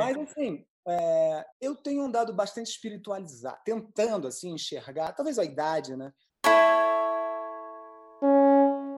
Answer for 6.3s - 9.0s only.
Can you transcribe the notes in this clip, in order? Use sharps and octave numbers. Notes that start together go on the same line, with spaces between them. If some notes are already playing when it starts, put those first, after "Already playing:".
E4 A4 C#5
C#4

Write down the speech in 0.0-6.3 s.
Mas assim, é, eu tenho andado bastante espiritualizado, tentando assim enxergar, talvez a idade, né?